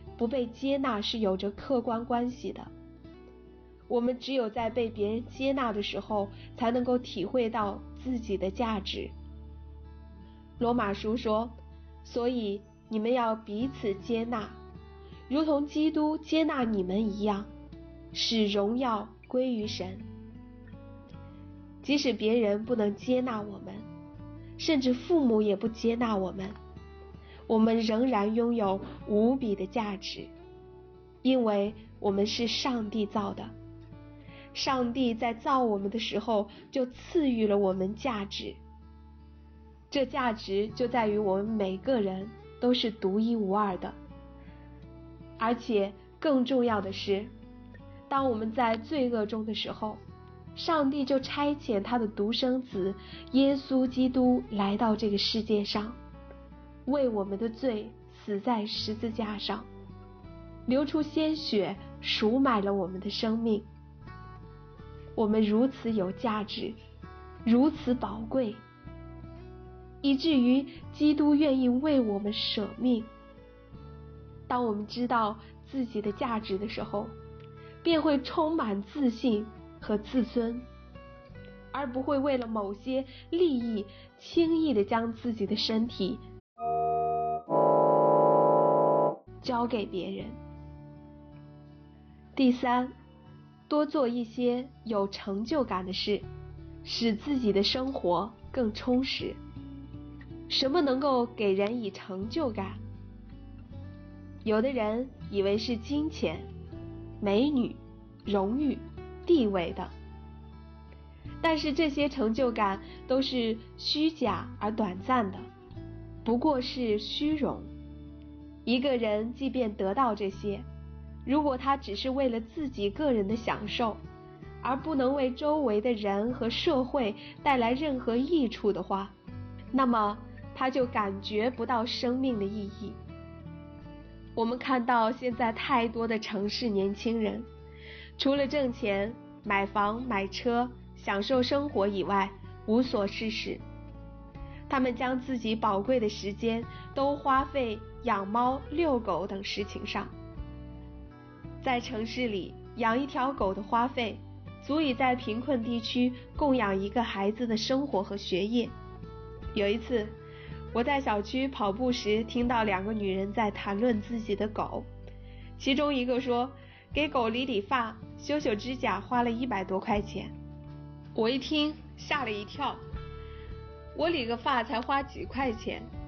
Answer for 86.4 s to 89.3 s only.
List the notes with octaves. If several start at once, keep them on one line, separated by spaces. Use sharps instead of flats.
D#2 A#3 D#6
D#3 F3 G3 A3 C#4 E4